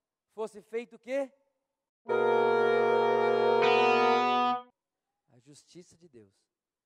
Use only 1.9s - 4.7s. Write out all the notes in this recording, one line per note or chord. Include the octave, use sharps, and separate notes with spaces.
B2 A#3 G#4 A#4
B3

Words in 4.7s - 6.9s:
A justiça de Deus.